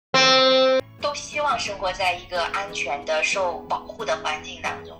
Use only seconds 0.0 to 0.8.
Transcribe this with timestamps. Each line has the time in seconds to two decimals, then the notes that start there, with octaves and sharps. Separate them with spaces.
0.14 C4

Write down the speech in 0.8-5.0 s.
都希望生活在一个安全的、受保护的环境当中。